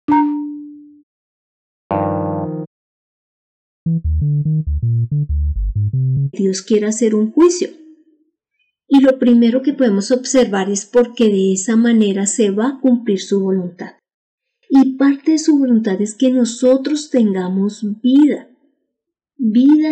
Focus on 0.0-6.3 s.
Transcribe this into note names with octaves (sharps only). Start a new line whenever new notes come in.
D4 A#5
G2 D#3 F3
E3
D#2
D3
D#3
D2
A#2
D3
D2
G1
G#2
C3
C#3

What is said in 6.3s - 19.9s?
Dios quiera hacer un juicio. Y lo primero que podemos observar es porque de esa manera se va a cumplir su voluntad y parte de su voluntad es que nosotros tengamos vida, vida